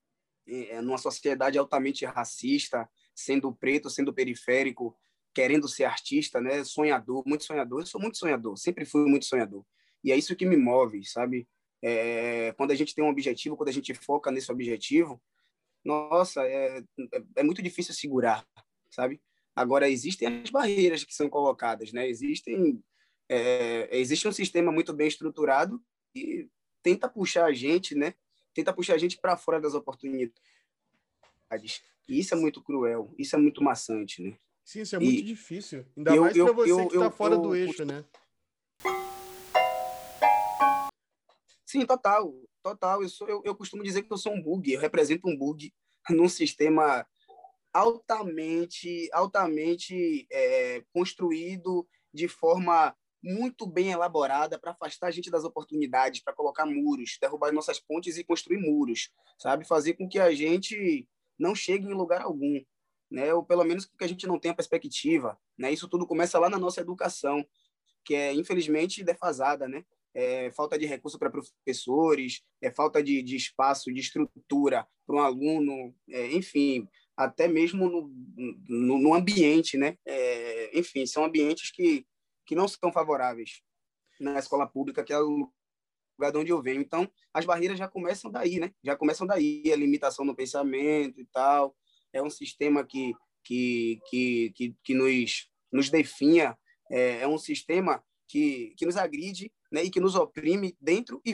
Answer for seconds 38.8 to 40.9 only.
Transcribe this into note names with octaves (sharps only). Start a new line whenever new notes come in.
F#4 G5 D6 E6
C5 D#5 E5 F#5 B5 E6
D5 D#5 F#5 G#5 A#5
C#4 D5 G#5 C#6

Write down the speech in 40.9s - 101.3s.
Sim, total. Total. Eu, sou, eu, eu costumo dizer que eu sou um bug. Eu represento um bug num sistema altamente, altamente é, construído de forma muito bem elaborada para afastar a gente das oportunidades, para colocar muros, derrubar nossas pontes e construir muros, sabe? Fazer com que a gente não chegue em lugar algum né? Ou pelo menos que a gente não tenha perspectiva, né? Isso tudo começa lá na nossa educação, que é infelizmente defasada, né? É, falta de recurso para professores, é falta de, de espaço, de estrutura para um aluno, é, enfim, até mesmo no, no, no ambiente, né? É, enfim, são ambientes que, que não são favoráveis na escola pública, que é o lugar de onde eu venho. Então, as barreiras já começam daí, né? Já começam daí, a limitação no pensamento e tal, é um sistema que, que, que, que, que nos, nos definha, é, é um sistema que, que nos agride né, e que nos oprime dentro e